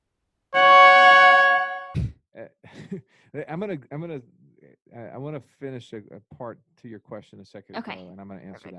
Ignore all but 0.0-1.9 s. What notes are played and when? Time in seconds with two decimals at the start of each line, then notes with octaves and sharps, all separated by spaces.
0.55 C#5 F#5